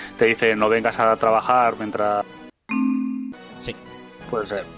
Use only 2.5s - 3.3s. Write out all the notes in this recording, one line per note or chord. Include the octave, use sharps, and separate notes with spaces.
A3 C4 D4